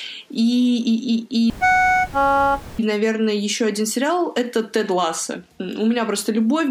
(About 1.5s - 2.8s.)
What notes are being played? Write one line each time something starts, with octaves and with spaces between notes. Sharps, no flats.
F#5
C#4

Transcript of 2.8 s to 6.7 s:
и, наверное, еще один сериал— это «Тед Ласса». У меня просто любовь